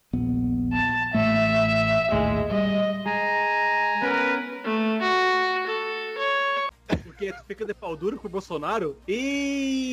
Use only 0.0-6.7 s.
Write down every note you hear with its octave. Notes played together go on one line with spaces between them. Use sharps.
D#1 A#1 B3
A5
A1 A2 A3 E5
A#1 D#2 A2 G#3
G3 D#5
G#3 G#5 A#5
B3 C#4 A#4 B4
A3
F#4
A4
C#5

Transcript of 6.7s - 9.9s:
Porque tu fica de pau duro com o Bolsonaro e.